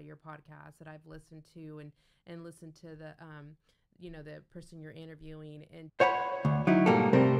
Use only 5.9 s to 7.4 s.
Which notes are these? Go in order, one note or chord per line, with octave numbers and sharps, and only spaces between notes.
C5 C#5 F#5 A5 B5
D2
F#3 D#4 E4
G#2 B2 G3 A#3 G4 A4
C3 G3 A3 C4 A#4 C5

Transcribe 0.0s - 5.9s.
of your podcast that I've listened to and, and listened to the, um, you know, the person you're interviewing and